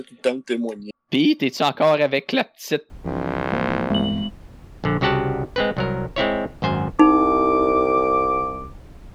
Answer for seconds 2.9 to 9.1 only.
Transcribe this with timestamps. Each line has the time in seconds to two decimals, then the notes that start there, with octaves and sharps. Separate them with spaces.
3.05 C2 F2 E3 D4
3.52 G#2 E3 F3 A#3 C5
3.90 G2 E3 G#3 B3 F#7
4.84 A#1 D3
5.01 C2 C#3 F#4 G4 F#5 A5
5.56 G#3 C4 B4
5.77 C2 F#3 A#4
6.16 G#3 C4 E4 C#5
6.62 G#1 F#2 C5 G#5
6.99 C2 D#4 D6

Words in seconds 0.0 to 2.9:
tout le temps de témoigner. Pis, t'es-tu encore avec la petite